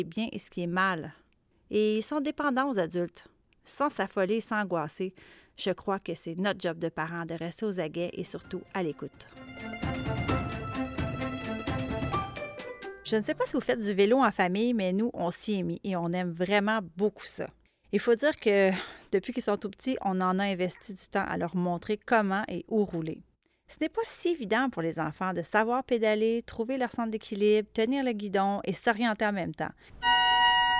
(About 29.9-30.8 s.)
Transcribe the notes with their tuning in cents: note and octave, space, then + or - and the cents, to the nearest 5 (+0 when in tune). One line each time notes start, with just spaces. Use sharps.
F#5 +5 A#5 +45